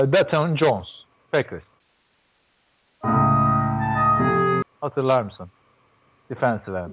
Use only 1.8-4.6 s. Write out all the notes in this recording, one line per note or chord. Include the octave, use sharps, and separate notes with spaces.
C#2 A2 D#5
A5
D#5
F2 C3 G#4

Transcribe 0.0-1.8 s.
Dayton Jones Packers.